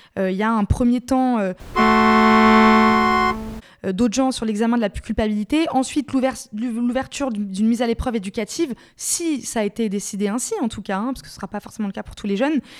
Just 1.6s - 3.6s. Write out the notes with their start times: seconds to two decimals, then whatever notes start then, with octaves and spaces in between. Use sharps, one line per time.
1.76 A3 F#4 C6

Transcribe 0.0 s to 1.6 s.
Euh, il y a un premier temps